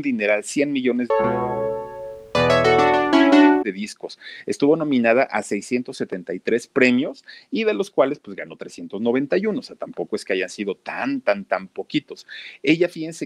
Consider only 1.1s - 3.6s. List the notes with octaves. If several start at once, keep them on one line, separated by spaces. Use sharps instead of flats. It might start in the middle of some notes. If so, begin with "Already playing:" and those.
Already playing: A4 C#5
C#2 B2
E2 B2 B4 D5
C#5 E5
F#4 A4
D4 F#4
D4
C#4 E4
D4 F#4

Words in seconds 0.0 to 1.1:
dineral, 100 millones